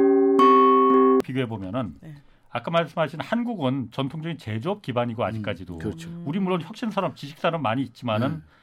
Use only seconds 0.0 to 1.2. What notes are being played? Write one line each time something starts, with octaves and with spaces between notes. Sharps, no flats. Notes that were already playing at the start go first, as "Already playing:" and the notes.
Already playing: C#4 G4
C4 G4 C#6
C4 G4